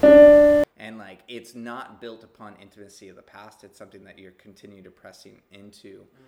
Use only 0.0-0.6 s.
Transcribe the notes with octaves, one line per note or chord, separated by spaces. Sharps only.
D4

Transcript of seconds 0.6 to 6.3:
And like it's not built upon intimacy of the past. It's something that you're continue to pressing into.